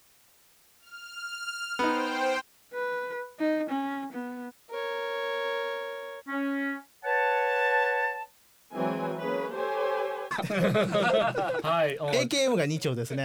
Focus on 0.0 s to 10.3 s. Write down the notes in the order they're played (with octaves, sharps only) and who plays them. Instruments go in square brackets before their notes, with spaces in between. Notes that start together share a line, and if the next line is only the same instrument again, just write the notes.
[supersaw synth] F6
[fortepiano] B3 D#4 [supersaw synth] C5 G5
[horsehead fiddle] B4
D#4
C#4
B3
[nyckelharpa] A#4 C#5
[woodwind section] C#4
B4 C#5 F#5 A5
[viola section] E3 F#3 G#3 C4 G#5
A#3 C#4 G#4 B4 C#5
G4 A4 C5 C#5 G#5